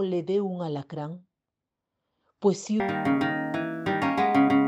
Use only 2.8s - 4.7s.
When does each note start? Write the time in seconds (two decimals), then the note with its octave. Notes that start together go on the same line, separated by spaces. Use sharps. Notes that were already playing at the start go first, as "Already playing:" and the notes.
Already playing: G3 A#3
2.89 D#3
3.05 C#3
3.21 D#3
3.54 E3
3.86 D#3 G3
4.02 A#3 C#4
4.17 G#3 B3
4.34 C#3
4.50 C#3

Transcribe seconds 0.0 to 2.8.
le dé un alacrán? Pues si